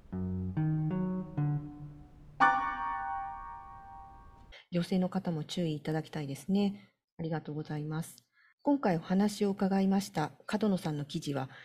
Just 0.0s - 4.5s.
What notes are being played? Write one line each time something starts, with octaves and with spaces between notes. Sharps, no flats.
F#2
D#3
F#3
D3
G5 A#5 C#6 D6 F#6 A6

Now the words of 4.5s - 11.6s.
女性の方も注意いただきたいですね。ありがとうございます。今回お話を伺いました角野さんの記事は